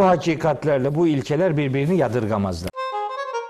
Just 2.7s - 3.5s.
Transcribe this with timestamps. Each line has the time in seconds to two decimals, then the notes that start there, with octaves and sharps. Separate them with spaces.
2.76 C5
2.93 G#4
3.09 C5
3.17 C#5
3.25 C5
3.33 A#4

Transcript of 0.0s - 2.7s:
hakikatlerle bu ilkeler birbirini yadırgamazlar.